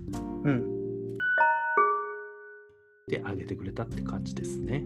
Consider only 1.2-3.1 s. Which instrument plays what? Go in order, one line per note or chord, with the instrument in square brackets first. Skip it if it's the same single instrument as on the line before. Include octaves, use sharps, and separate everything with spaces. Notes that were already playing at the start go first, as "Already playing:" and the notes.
Already playing: [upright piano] F#6
[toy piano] D#5 A#5
G#4